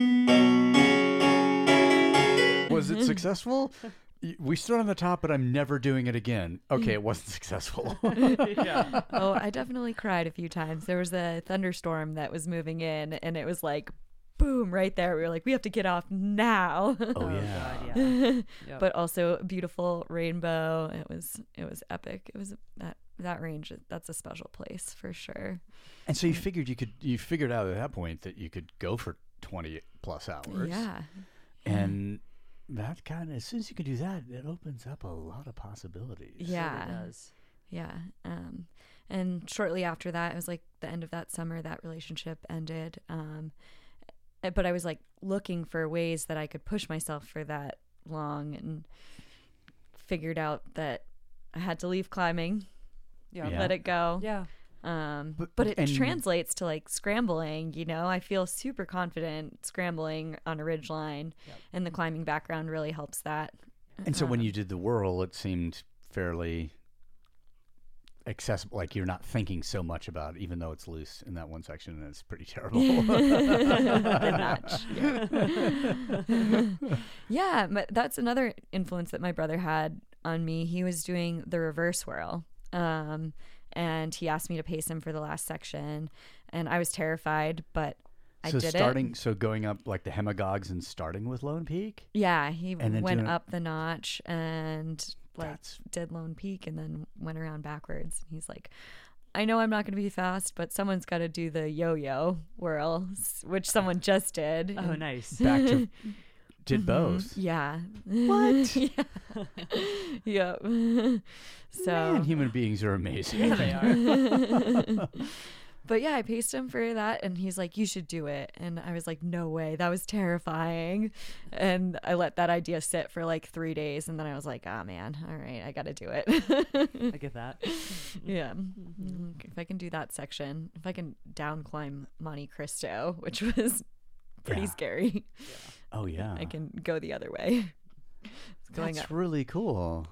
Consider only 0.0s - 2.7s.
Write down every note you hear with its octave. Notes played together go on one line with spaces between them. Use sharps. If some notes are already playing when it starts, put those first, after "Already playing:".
Already playing: B3
B2 F#3
C#3 F#3 C#4
C#3 F#3
C#3 F#3 E4
E4
C#3 F#3 G#4
B4